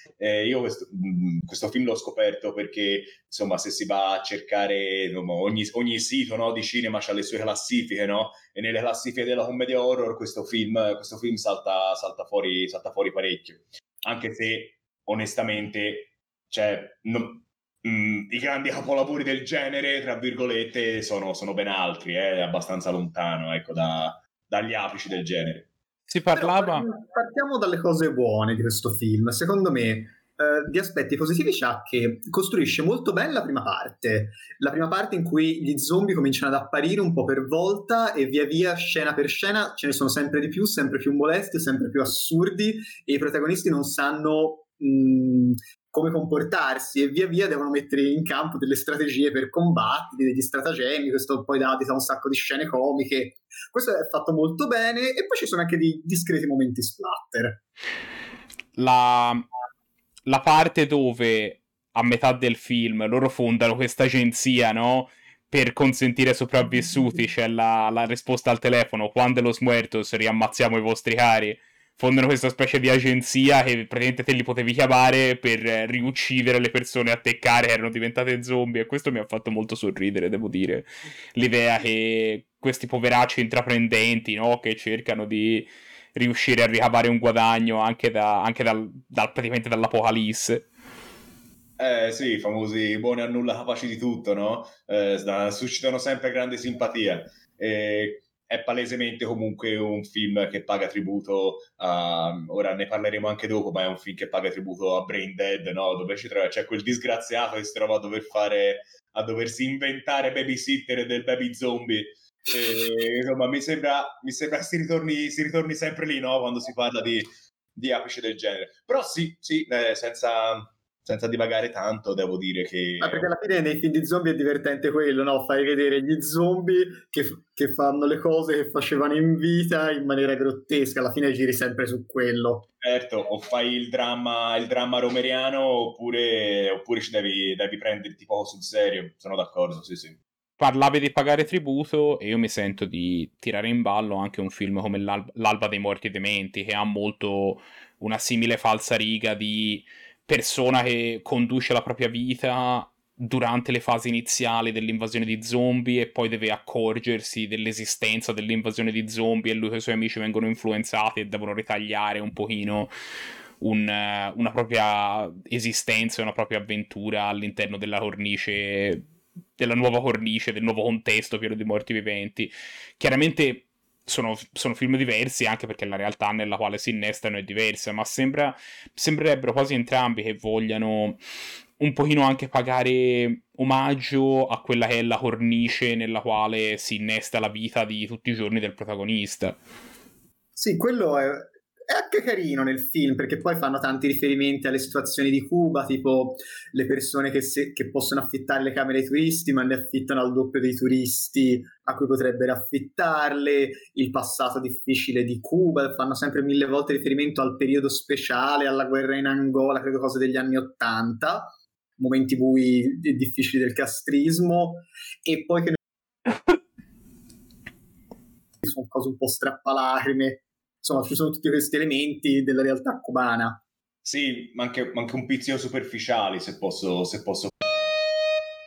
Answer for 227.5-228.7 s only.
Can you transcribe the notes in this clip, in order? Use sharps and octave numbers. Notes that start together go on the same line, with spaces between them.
D#5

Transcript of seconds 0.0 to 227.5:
Eh, io questo, mm, questo, film l'ho scoperto perché, insomma, se si va a cercare ogni, ogni, sito no, di cinema ha le sue classifiche, no? E nelle classifiche della commedia horror questo film, questo film salta, salta, fuori, salta fuori parecchio. Anche se, onestamente, cioè, non, Mm, i grandi capolavori del genere, tra virgolette, sono, sono ben altri, è eh, abbastanza lontano ecco, da, dagli apici del genere. Si parlava. Però, partiamo dalle cose buone di questo film. Secondo me, Uh, di aspetti positivi c'ha che costruisce molto bene la prima parte. La prima parte in cui gli zombie cominciano ad apparire un po' per volta e via via, scena per scena, ce ne sono sempre di più, sempre più molesti, sempre più assurdi e i protagonisti non sanno mh, come comportarsi e via via devono mettere in campo delle strategie per combattere, degli stratagemmi, questo poi dà un sacco di scene comiche. Questo è fatto molto bene e poi ci sono anche dei discreti momenti splatter. La, la parte dove a metà del film loro fondano questa agenzia, no? Per consentire ai sopravvissuti, c'è la, la risposta al telefono, quando los muertos riammazziamo i vostri cari fondano questa specie di agenzia che praticamente te li potevi chiamare per riuccidere le persone a te care che erano diventate zombie e questo mi ha fatto molto sorridere, devo dire. L'idea che questi poveracci intraprendenti, no, che cercano di riuscire a ricavare un guadagno anche, da, anche dal, dal, praticamente dall'apocalisse. Eh sì, i famosi buoni a nulla capaci di tutto, no? Eh, suscitano sempre grande simpatia. E è palesemente comunque un film che paga tributo a, ora ne parleremo anche dopo, ma è un film che paga tributo a Brain Dead, no? dove trova, c'è quel disgraziato che si trova a dover fare, a doversi inventare babysitter del baby zombie. E, insomma, mi sembra, mi sembra si, ritorni, si ritorni sempre lì, no? Quando si parla di, di apice del genere. Però sì, sì, eh, senza, senza divagare tanto, devo dire che... Ah, perché alla fine nei film di zombie è divertente quello, no? Fai vedere gli zombie che, che, fanno le cose che facevano in vita in maniera grottesca, alla fine giri sempre su quello. Certo, o fai il dramma, il dramma romeriano oppure, oppure ci devi, devi prenderti poco sul serio, sono d'accordo, sì sì. Parlavi di pagare tributo e io mi sento di tirare in ballo anche un film come L'Alba, L'Alba dei Morti Dementi che ha molto una simile falsa riga di persona che conduce la propria vita durante le fasi iniziali dell'invasione di zombie e poi deve accorgersi dell'esistenza dell'invasione di zombie e lui e i suoi amici vengono influenzati e devono ritagliare un pochino un, una propria esistenza una propria avventura all'interno della cornice della nuova cornice, del nuovo contesto pieno di morti viventi. Chiaramente sono, sono, film diversi anche perché la realtà nella quale si innestano è diversa, ma sembra, sembrerebbero quasi entrambi che vogliano un pochino anche pagare omaggio a quella che è la cornice nella quale si innesta la vita di tutti i giorni del protagonista. Sì, quello è, è anche carino nel film perché poi fanno tanti riferimenti alle situazioni di Cuba, tipo le persone che, se, che, possono affittare le camere ai turisti, ma ne affittano al doppio dei turisti a cui potrebbero affittarle, il passato difficile di Cuba, fanno sempre mille volte riferimento al periodo speciale, alla guerra in Angola, credo cose degli anni Ottanta, momenti bui difficili del castrismo, e poi che sono cose un po' strappalacrime insomma ci sono tutti questi elementi della realtà cubana. Sì, ma anche, anche un pizzico superficiali, se posso, se posso